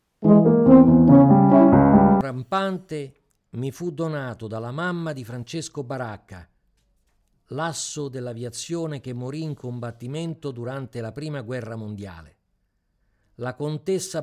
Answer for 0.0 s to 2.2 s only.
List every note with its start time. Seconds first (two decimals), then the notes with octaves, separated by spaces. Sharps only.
0.24 E3 G#3
0.45 A#3
0.66 E2 C4
0.88 E2
1.08 C#3 C#4
1.30 G3
1.51 C#4 E4
1.72 C#2
1.93 G3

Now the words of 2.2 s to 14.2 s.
rampante mi fu donato dalla mamma di Francesco Baracca, l'asso dell'aviazione che morì in combattimento durante la prima guerra mondiale. La contessa